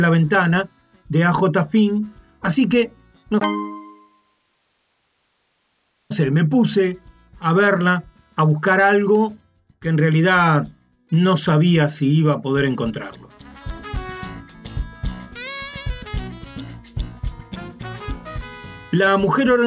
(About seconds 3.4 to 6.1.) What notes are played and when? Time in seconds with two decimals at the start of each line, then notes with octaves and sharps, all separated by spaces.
3.41 G#3 D#4 C6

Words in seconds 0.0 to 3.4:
la ventana de AJ Finn, así que, no